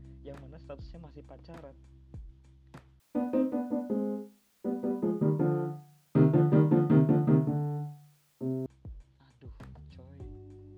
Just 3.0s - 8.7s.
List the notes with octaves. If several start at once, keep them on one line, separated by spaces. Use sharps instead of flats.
B3 D4
C4 D#4
B3 D4
B3 D4
G#3 C4
G3 B3
G3 B3
F3 G#3
D#3 G3
D3 F3
C3 D#3
D3 F3
D#3 G3
D3 F3
C3 D#3
D3 F3
C3 D#3
D3
C3